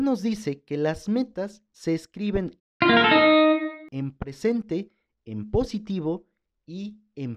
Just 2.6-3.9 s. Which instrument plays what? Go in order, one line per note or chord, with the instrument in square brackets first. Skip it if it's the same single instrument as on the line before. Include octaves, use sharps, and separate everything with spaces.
[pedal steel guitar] F4
A#3
A#4
A4
D#4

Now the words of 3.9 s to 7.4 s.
en presente, en positivo y en